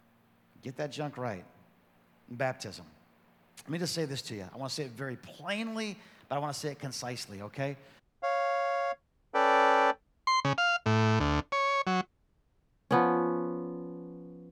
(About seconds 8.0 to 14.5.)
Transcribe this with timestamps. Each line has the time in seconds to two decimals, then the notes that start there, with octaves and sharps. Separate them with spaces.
8.23 C#5 F5
9.34 C#4 A4 B4 D5 G5
10.27 C6
10.45 C#3
10.58 F5
10.86 A2
11.20 D2
11.52 C#5
11.87 F#3
12.91 F3 B3 C#4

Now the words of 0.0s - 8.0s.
Get that junk right. Baptism. Let me just say this to you. I want to say it very plainly, but I want to say it concisely, okay?